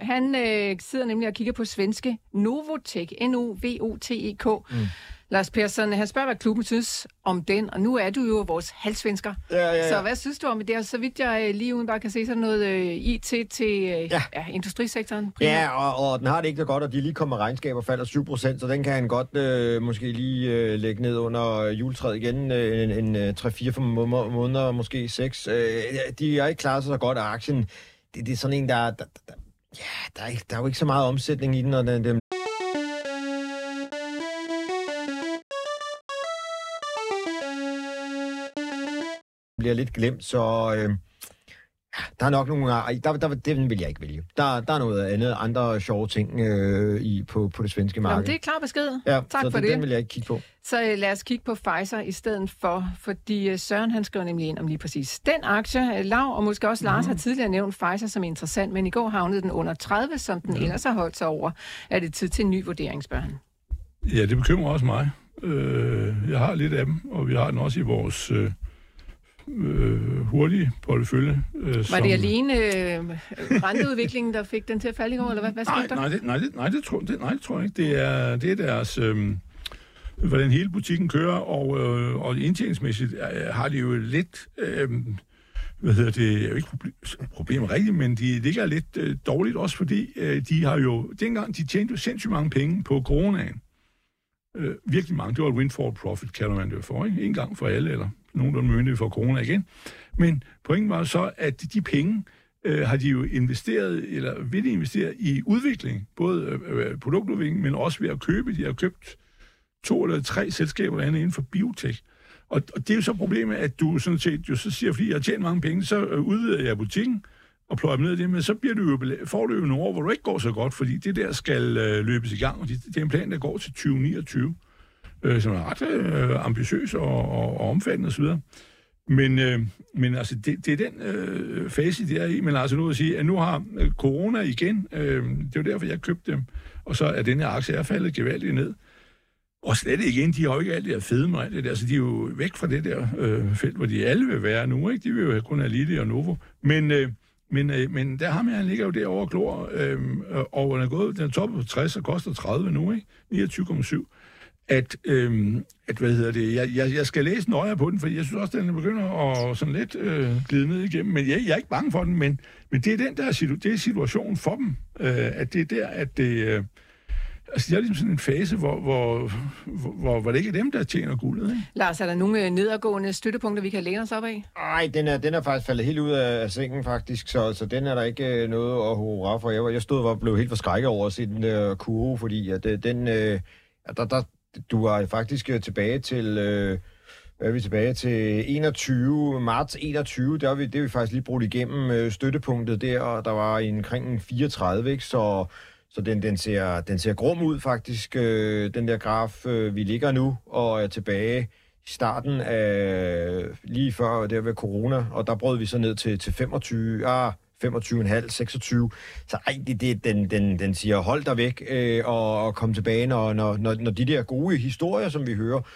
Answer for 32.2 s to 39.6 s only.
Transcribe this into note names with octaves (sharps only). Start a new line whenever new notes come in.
F#4
A4
F#4
D4
C#4
D4
E4
E4
F#4
D4
C#4
E4
C#5
D5
D5
C#5
E5
D5
A4
G4
E4
C#4
D4
C#4
D4
E4